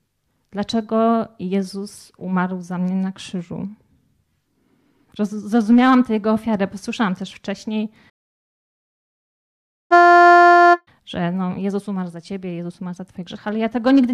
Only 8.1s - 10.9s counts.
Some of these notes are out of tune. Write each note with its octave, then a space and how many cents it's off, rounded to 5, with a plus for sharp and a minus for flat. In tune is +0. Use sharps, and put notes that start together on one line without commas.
F4 +0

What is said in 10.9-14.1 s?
że no, Jezus umarł za ciebie, Jezus umarł za twoje grzechy, ale ja tego nigdy